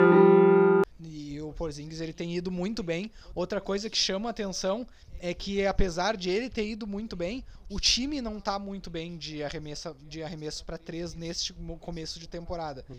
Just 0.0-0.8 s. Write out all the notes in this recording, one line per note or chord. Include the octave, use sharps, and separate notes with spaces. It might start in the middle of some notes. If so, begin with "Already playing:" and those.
Already playing: F3 G3
G3